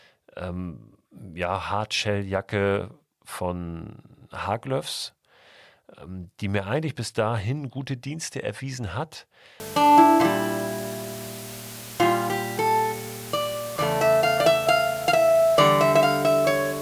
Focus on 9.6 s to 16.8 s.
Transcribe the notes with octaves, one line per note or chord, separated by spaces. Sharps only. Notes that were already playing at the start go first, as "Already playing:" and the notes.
Already playing: G2 D3 A3
D4
E4
A#2 G3 E4
A#2 G3 F4
G4
A4
D5
E2 C#3 A3 D5
E5
F5
D5
E5
F5
F5
E5
E2 D3 G3 D5
E5
E5
F5
E5
C#5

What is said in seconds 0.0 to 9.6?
ähm, ja, Hardshelljacke von Haglöfs, ähm, die mir eigentlich bis dahin gute Dienste erwiesen hat,